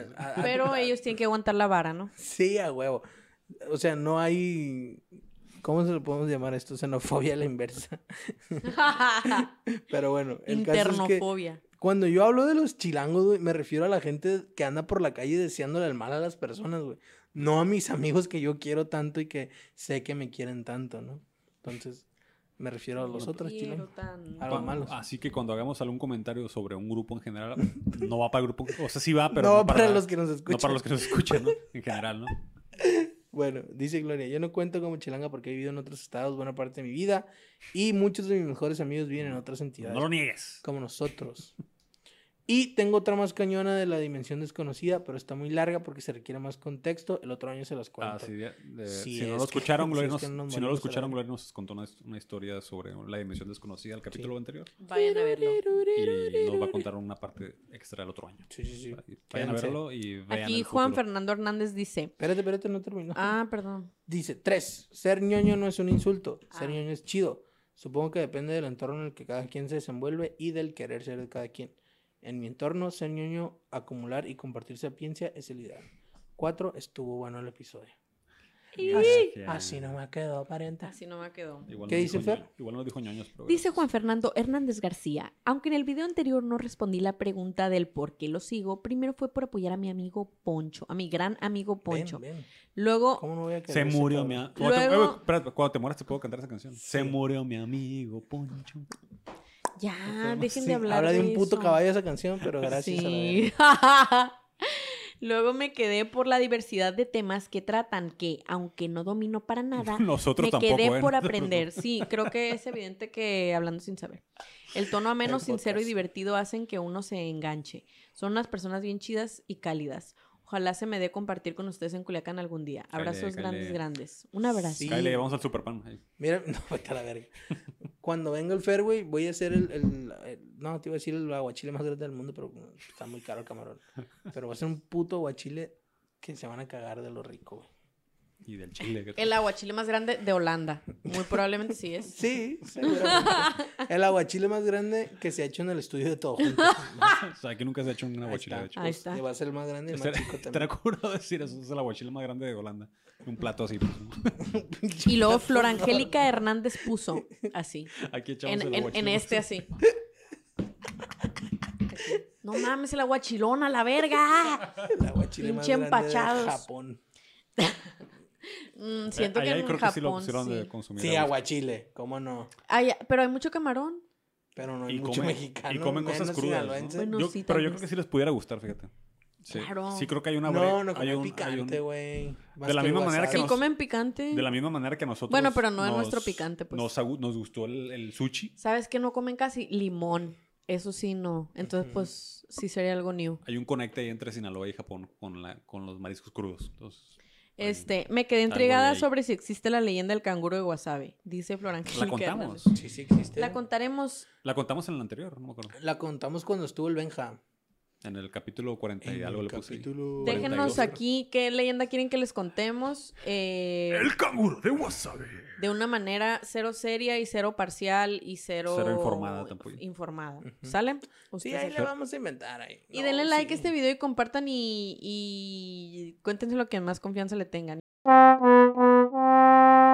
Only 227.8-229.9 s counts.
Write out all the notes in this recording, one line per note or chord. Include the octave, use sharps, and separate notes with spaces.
C4
B3
B3
C4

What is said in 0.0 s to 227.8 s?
a- a- Pero a- ellos tienen que aguantar la vara, ¿no? Sí, a huevo. O sea, no hay. ¿Cómo se lo podemos llamar esto? Xenofobia a la inversa. Pero bueno, el caso es que Internofobia. cuando yo hablo de los chilangos, güey, me refiero a la gente que anda por la calle deseándole el mal a las personas, güey. No a mis amigos que yo quiero tanto y que sé que me quieren tanto, ¿no? Entonces, me refiero a los otros Quiero chilangos. tanto. A los malos. Así que cuando hagamos algún comentario sobre un grupo en general, no va para el grupo. O sea, sí va, pero. No para los que nos No escuchan. para los que nos escuchan, ¿no? En general, ¿no? Bueno, dice Gloria, yo no cuento como chilanga porque he vivido en otros estados buena parte de mi vida y muchos de mis mejores amigos viven en otras entidades. No lo niegues. como nosotros. Y tengo otra más cañona de la dimensión desconocida, pero está muy larga porque se requiere más contexto. El otro año se las cuento. Ah, sí, de- si no lo que- escucharon, si Gloria es nos, que no nos si no lo escucharon. Gloria nos contó una, una historia sobre la dimensión desconocida, el capítulo anterior. Vayan a verlo. Y nos va a contar una parte extra del otro año. Sí, sí, sí. Vayan a verlo y vean Aquí el Juan. Fernando Hernández dice. Espérate, espérate, no terminó. Ah, perdón. Dice, tres, ser ñoño no es un insulto, ser Ah. ñoño es chido. Supongo que depende del entorno en el que cada quien se desenvuelve y del querer ser de cada quien. En mi entorno, ser ñoño, acumular y compartir sapiencia es el ideal. Cuatro, estuvo bueno el episodio. Así, así no me quedó, aparenta. Así no me quedó. Igual ¿Qué no dice dijo Fer? Igual no dijo ñoños, pero... Dice Juan Fernando Hernández García, aunque en el video anterior no respondí la pregunta del por qué lo sigo, primero fue por apoyar a mi amigo Poncho, a mi gran amigo Poncho. Ven, ven. Luego, ¿Cómo no voy a Se murió mi amigo. Cuando, te- Luego- eh, espérate, cuando te mueras te puedo cantar esa canción. Se murió mi amigo Poncho. ya, dejen Sí, de hablar Habla de un puto eso. caballo esa canción, pero gracias a la Sí. Luego me quedé por la diversidad de temas que tratan, que aunque no domino para nada, Nosotros me tampoco, quedé ¿eh? por aprender. Sí, creo que es evidente que hablando sin saber. El tono ameno, sincero y divertido hacen que uno se enganche. Son unas personas bien chidas y cálidas. Ojalá se me dé compartir con ustedes en Culiacán algún día. Abrazos grandes, grandes. Un abrazo. Sí. Kyle, vamos al Superpan. ahí. Mira, no, vete a la verga. Cuando venga el Fairway, voy a hacer el, el- el- No, te iba a decir el aguachile más grande del mundo, pero está muy caro el camarón. Pero va a ser un puto aguachile que se van a cagar de lo rico, güey. Y del Chile. que- El aguachile más grande de Holanda. Muy probablemente sí es. Sí, seguramente. el aguachile más grande que se ha hecho en el estudio de todo junto. o sea, aquí nunca se ha hecho Ahí aguachile, de hecho. Ahí está. que va a ser el más grande y el más chico Estará también. curado decir eso. Es el aguachile más grande de Holanda. Un plato así. pues. Y luego Flor Angélica Hernández puso así. Aquí echamos En, el aguachile. en este así. No mames, el aguachilón a la verga. El aguachile más grande de. Japón. Mm, siento que Allá en creo que sí lo Japón pusieron de sí. consumir. Sí, aguachile, cómo no. Ay, pero hay mucho camarón. Pero no hay Y mucho mexicano. y comen cosas crudas. ¿no? sinaloense. Bueno, Yo- sí, pero yo creo que sí les pudiera gustar, fíjate. Sí, Claro. sí creo que hay una No, no comen hay un- picante, güey. De la que misma manera que. Sí nos- comen picante. De la misma manera que nosotros. Bueno, pero no es nuestro picante, pues. Nos, nos gustó el, el sushi. ¿Sabes que no comen casi? Limón. Eso sí, no. Entonces, pues, sí sería algo new. Hay un conecte ahí entre Sinaloa y Japón con, la, con los mariscos crudos. Entonces, Este, me quedé intrigada sobre si existe la leyenda del canguro de wasabi. Dice Flor Angélica la contamos. Hernández. Sí, sí existe. La contaremos. La contamos en el anterior, no me acuerdo. La contamos cuando estuvo el Benja. En el capítulo 40 y En algo el le puse. capítulo- Déjenos 42. aquí qué leyenda quieren que les contemos. eh, El canguro de wasabi. de una manera cero seria y cero parcial y cero... Cero informada tampoco. Informada. ¿Sale? Sí, ahí le vamos a inventar ahí. Y No, denle like sí. a este video y compartan y, y cuéntense lo que más confianza le tengan.